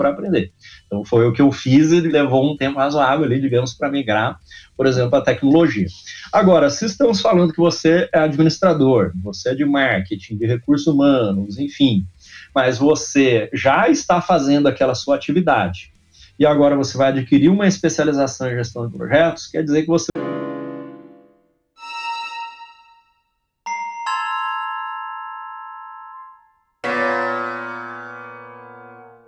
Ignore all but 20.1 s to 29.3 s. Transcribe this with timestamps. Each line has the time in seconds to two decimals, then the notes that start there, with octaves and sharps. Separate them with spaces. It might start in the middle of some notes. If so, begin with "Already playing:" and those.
20.15 C#3 E3 G#3 D4 F4
21.81 A#5 E6
23.66 A#5 C7
24.06 A5 C6 E6 G#6 A6 F7
26.84 A#2 B3 C#5 B6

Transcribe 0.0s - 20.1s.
para aprender. Então, foi o que eu fiz e levou um tempo razoável ali, digamos, para migrar, por exemplo, a tecnologia. Agora, se estamos falando que você é administrador, você é de marketing, de recursos humanos, enfim, mas você já está fazendo aquela sua atividade, e agora você vai adquirir uma especialização em gestão de projetos, quer dizer que você